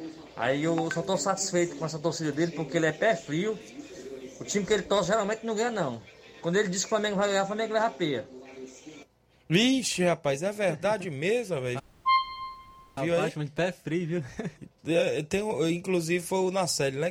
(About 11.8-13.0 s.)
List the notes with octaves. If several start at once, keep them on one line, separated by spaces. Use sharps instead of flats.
C6